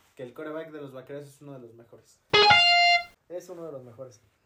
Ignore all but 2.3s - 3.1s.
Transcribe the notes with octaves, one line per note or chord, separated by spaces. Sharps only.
G#4
G#5
F5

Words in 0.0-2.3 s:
que el coreback de los vaqueros es uno de los mejores.